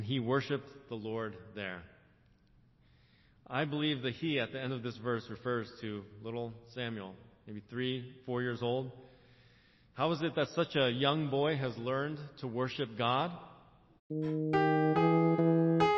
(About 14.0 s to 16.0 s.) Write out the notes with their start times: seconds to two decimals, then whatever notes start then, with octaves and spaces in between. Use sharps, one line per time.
14.11 D#3
14.53 G4
14.95 E3 G#4
15.38 E3
15.80 G#4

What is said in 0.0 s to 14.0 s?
he worshiped the Lord there. I believe the he at the end of this verse refers to little Samuel, maybe three, four years old. How is it that such a young boy has learned to worship God?